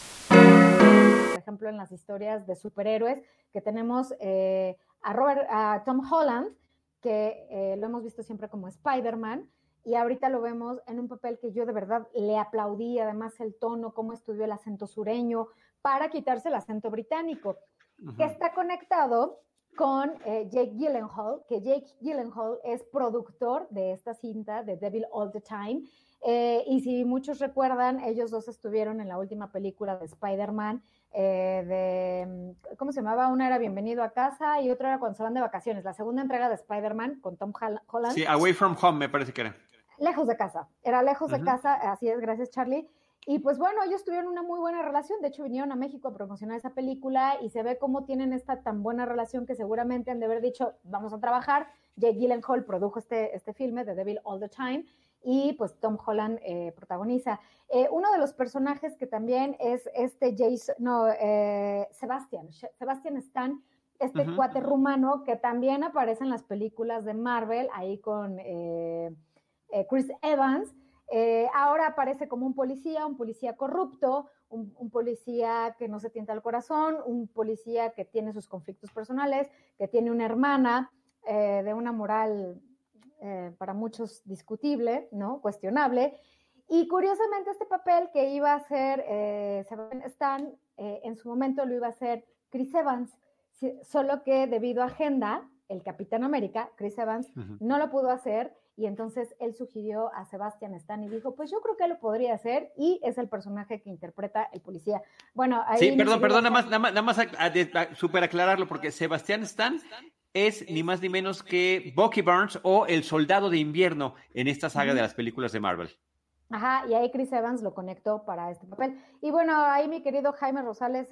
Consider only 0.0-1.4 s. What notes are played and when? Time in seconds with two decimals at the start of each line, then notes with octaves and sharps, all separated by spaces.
0.31 F3 G#3 C#4 F#4 A#4 C#5
0.80 G#3 B3 F4 G#4 B4